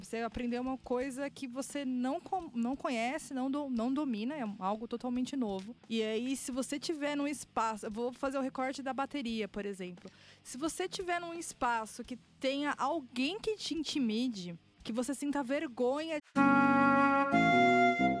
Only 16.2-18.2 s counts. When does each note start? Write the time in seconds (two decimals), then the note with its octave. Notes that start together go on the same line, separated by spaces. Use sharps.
16.36 G1 C#4
17.32 A1 F5
17.52 B2
17.99 C2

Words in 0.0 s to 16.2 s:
Você aprender uma coisa que você não, não conhece, não, do- não domina, é algo totalmente novo. E aí, se você tiver num espaço, eu vou fazer o recorte da bateria, por exemplo. Se você tiver num espaço que tenha alguém que te intimide, que você sinta vergonha